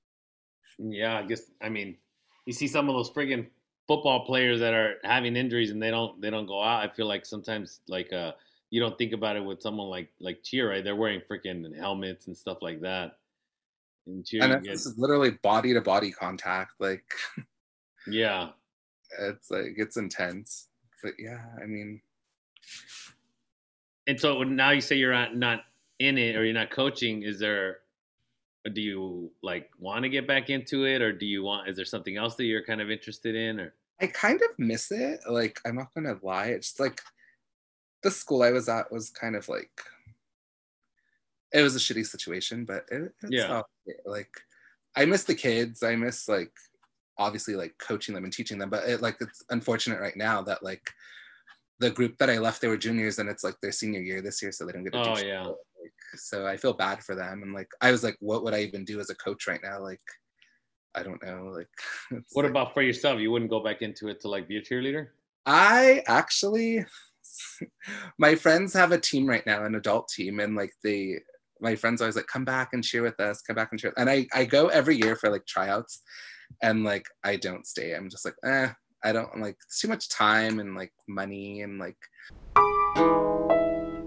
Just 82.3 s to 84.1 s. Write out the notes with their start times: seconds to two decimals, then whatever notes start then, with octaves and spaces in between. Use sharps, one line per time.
82.56 G#4 B5 D6
82.96 E3 G#3 D#4
83.50 E5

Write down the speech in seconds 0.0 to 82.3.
Yeah, I guess. I mean, you see some of those friggin' football players that are having injuries and they don't they don't go out. I feel like sometimes like uh you don't think about it with someone like like cheer right. They're wearing freaking helmets and stuff like that. And cheer, And this is literally body to body contact. Like, yeah. it's like it's intense. But yeah, I mean, And so now you say you're not not in it or you're not coaching. Is there? Do you like want to get back into it, or do you want? Is there something else that you're kind of interested in, or? I kind of miss it. Like, I'm not gonna lie. It's like the school I was at was kind of like it was a shitty situation, but it, it's Yeah. not like I miss the kids. I miss like obviously like coaching them and teaching them, but it like it's unfortunate right now that like the group that I left, they were juniors and it's like their senior year this year, so they don't get to Oh yeah. Like, so I feel bad for them. And like I was like, what would I even do as a coach right now? Like I don't know. Like What like- about for yourself? You wouldn't go back into it to like be a cheerleader? I actually, my friends have a team right now, an adult team, and like they, my friends always like, come back and cheer with us, come back and cheer. And I, I go every year for like tryouts, and like I don't stay. I'm just like, eh, I don't like it's too much time and like money and like